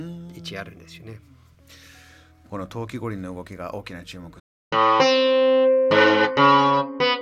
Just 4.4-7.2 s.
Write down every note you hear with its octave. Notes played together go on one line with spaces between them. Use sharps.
A2
C4
G#2
C#3
B3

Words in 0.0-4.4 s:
位置あるんですよね。この冬季五輪の動きが大きな注目。